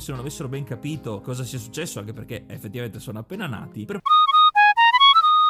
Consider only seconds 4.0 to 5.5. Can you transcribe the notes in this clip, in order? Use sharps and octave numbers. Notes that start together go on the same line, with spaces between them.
C#6
D#6
C#6
D#6
G#5
A#5
B5
C#6
E6
D#6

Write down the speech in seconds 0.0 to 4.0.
se non avessero ben capito cosa sia successo, anche perché effettivamente sono appena nati, per